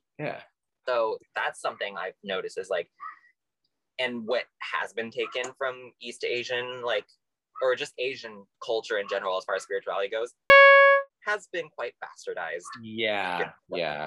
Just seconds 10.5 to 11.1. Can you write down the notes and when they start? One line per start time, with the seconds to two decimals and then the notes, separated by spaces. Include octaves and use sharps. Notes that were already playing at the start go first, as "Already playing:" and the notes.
Already playing: C#5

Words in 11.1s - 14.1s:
has been quite bastardized, Yeah. Yeah.